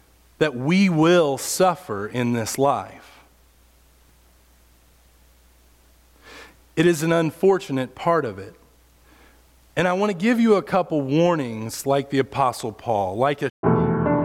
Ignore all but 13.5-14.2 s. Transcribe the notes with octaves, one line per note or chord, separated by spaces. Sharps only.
F1 E2 B2 A3
D4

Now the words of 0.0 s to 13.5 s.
that we will suffer in this life. It is an unfortunate part of it. And I want to give you a couple warnings, like the Apostle Paul, like a